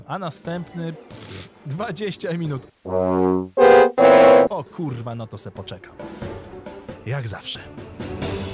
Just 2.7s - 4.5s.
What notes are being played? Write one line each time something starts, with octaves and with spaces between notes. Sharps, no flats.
F#2
A#3 B3 G4 G#4 B4 C5
A#2 E3 B3 C4 C#5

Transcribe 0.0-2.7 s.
A następny. Pff, 20 minut.